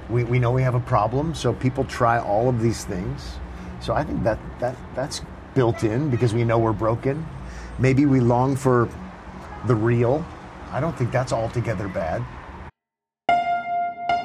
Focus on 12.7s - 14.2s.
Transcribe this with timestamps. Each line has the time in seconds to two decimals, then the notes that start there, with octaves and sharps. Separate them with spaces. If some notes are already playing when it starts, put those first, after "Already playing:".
13.29 F5
14.09 F5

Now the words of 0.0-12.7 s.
We, we know we have a problem, so people try all of these things. So I think that, that that's built in because we know we're broken. Maybe we long for the real. I don't think that's altogether bad.